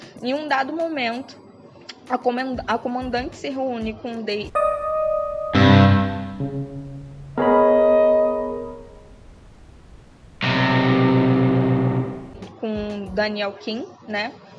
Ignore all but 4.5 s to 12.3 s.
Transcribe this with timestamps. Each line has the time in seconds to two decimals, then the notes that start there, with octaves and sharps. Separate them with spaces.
4.55 D5 D#5 D#6
5.55 G2 C3 E6
6.40 C#3
7.38 B3 G#4 A#4 C#5 D#5 B5
10.43 B1 C3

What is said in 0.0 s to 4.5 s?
Em um dado momento, a, comand a comandante se reúne com,